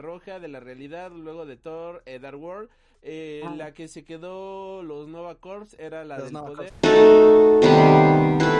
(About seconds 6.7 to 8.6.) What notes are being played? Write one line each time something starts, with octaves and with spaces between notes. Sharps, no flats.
A3 D#4 F#4 A4
C3 D#3 G3 B3
A3 E4 B4